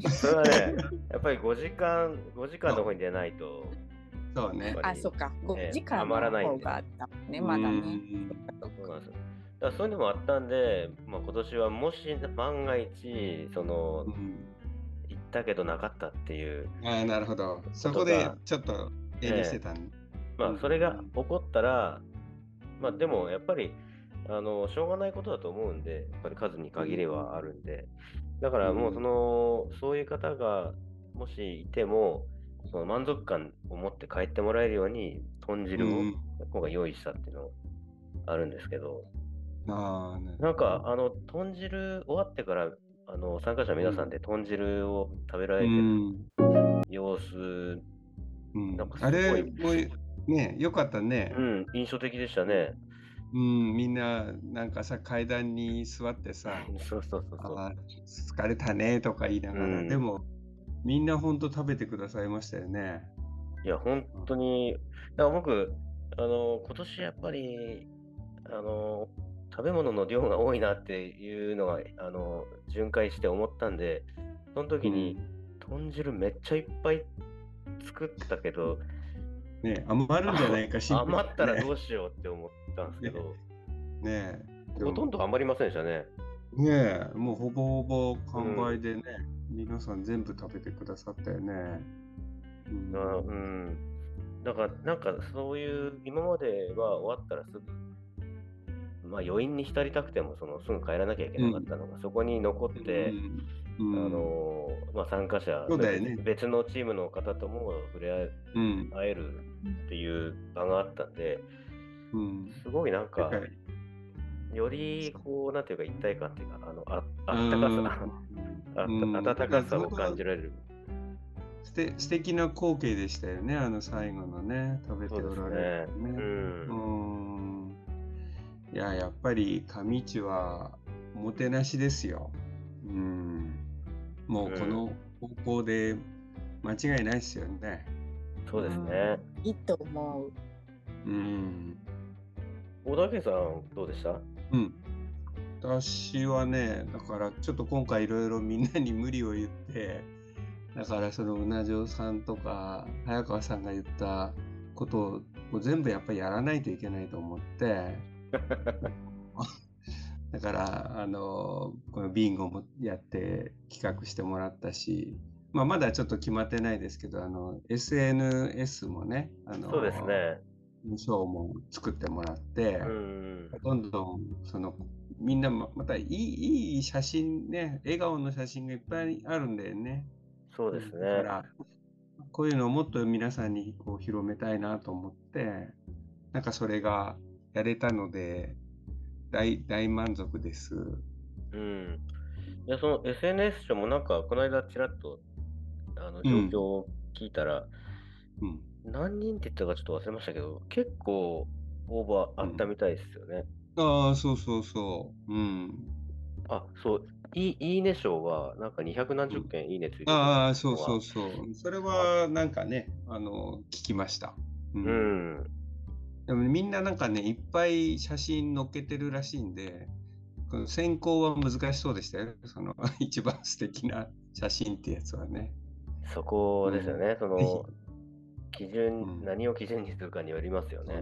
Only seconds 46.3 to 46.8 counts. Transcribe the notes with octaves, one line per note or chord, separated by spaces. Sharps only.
A#2 F#3 C#4 C#5
D#5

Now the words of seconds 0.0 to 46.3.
それはね、やっぱり5時間、5時間の方に出ないと、そうね。あ、そっか。え5え時間の余らないんで方があったね、まだね。うん。そうなんですよ。だからそういうのもあったんで、まあ、今年はもし万が一、そのう、ん。行ったけどなかったっていう、ああなるほど。そこでちょっと遠慮してたんまあ、うん。それが起こったら、まあ、でもやっぱり、あの、しょうがないことだと思うんで、やっぱり数に限りはあるんで、だからもうその、そういう方がもしいても、その満足感を持って帰ってもらえるように、豚汁をうん。今回用意したっていうのあるんですけど、ああね。なんか、あの、豚汁終わってから、あの、参加者の皆さんで豚汁を食べられうてるん。